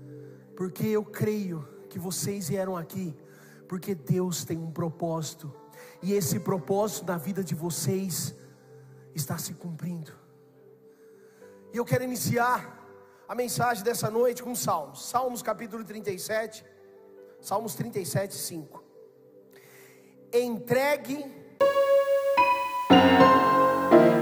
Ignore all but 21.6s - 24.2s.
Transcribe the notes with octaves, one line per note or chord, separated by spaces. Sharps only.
C#5
B5 D#7
F#2 C4 F#5 F7
F#1 C5 C6
D#3 F3 A#3 D#4 E4